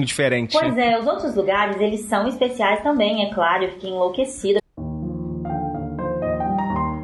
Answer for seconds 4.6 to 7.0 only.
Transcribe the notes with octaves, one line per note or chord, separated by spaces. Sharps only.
D#2
F3
D#2
F5
D3 G5
D#2 F5
F3 C5
D#2 D#5
G5
G3
A#5
D#2
C6